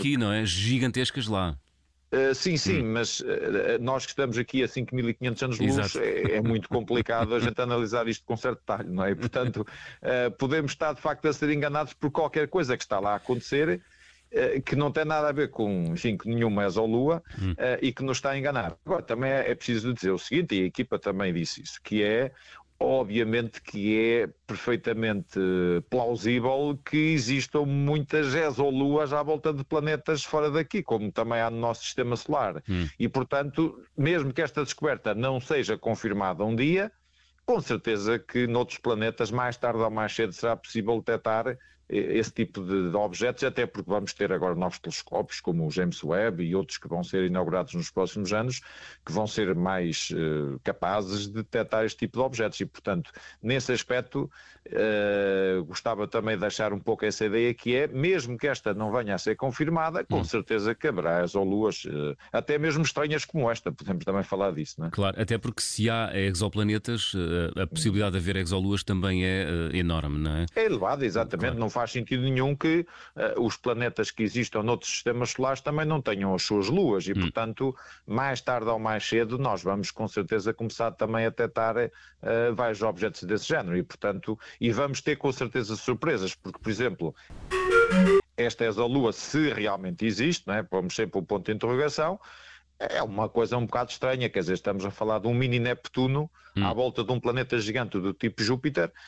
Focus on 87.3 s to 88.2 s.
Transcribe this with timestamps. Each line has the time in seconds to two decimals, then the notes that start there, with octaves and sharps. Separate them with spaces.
87.52 F#4
87.70 A#4
87.90 F#3
88.05 G4